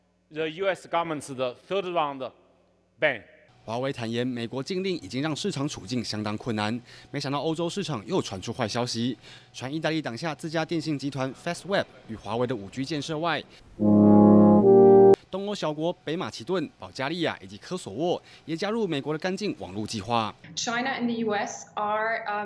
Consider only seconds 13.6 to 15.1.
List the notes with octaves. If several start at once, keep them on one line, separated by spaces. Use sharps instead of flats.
G#2 F3 G#3 C#4
A#2 G3 A#3 D4 G4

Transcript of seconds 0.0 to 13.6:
the U.S. government's third round ban. 华为坦言，美国禁令已经让市场处境相当困难。没想到欧洲市场又传出坏消息，传意大利挡下自家电信集团 Fastweb 与华为的五 G 建设外，